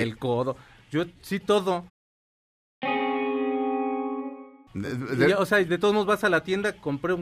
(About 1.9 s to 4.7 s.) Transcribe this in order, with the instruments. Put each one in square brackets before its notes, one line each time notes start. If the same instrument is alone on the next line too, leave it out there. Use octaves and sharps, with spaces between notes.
[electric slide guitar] C4 C#4 G#4